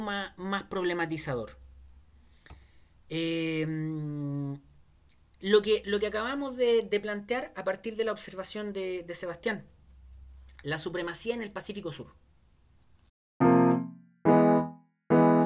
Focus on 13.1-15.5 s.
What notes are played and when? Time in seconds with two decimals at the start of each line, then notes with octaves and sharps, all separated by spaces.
13.40 C3 F3 A#3
14.25 E3 G#3 B3
15.10 E3 G#3 B3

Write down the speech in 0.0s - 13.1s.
más, más problematizador. Em, lo, que, lo que acabamos de, plantear a partir de la observación de, de Sebastián, la supremacía en el Pacífico Sur.